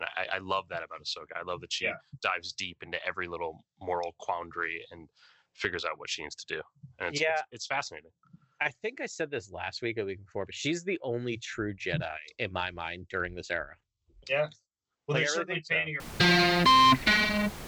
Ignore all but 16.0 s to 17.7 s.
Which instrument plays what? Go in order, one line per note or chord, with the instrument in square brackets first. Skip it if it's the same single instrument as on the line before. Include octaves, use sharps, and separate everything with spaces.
[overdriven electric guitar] F3
C3 C6
G#3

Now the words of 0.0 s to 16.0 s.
And I, I love that about Ahsoka. I love that she Yeah. dives deep into every little moral quandary and figures out what she needs to do. And it's, Yeah. it's, it's fascinating. I think I said this last week or the week before, but she's the only true Jedi in my mind during this era. Yeah. Well, Like, they're certainly everything- so.